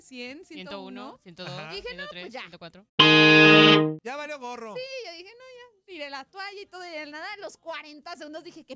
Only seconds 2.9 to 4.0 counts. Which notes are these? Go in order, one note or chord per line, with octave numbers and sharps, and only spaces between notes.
D#3 G#4 C6